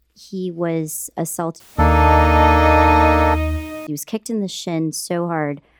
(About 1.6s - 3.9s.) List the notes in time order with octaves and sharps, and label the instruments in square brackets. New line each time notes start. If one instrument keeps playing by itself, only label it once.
[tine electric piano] D#2 [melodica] A#3 D4 A4 [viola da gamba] D#4 D#5